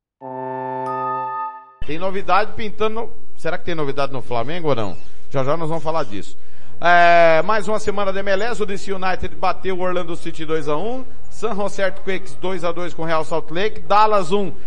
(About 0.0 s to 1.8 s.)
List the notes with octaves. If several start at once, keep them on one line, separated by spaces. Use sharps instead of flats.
C3 A5
D#6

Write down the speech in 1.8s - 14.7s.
Tem novidade pintando. Será que tem novidade no Flamengo ou não? Já já nós vamos falar disso. É, mais uma semana de MLS, o DC United bateu o Orlando City 2 a 1 San Jose Earthquakes 2 a 2 com Real Salt Lake, Dallas 1,